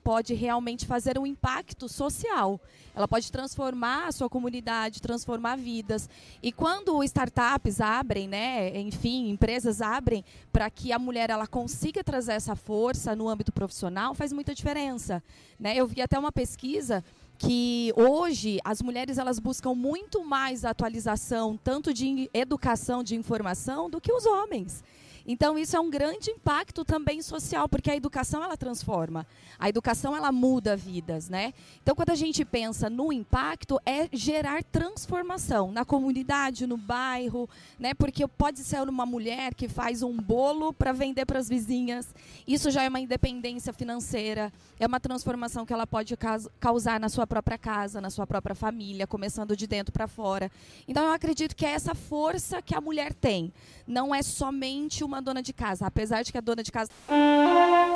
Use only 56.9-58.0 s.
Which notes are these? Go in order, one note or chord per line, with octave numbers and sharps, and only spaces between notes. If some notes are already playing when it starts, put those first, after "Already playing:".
D4
F4